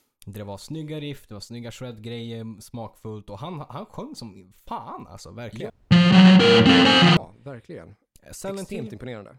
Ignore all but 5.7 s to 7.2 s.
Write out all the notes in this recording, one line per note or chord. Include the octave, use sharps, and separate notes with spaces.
F3
F#3 G3
A2 A#4
C4 A4
C5 G#5
D#3 F3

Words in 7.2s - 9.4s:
Ja, verkligen. Sen en Extremt till, imponerande.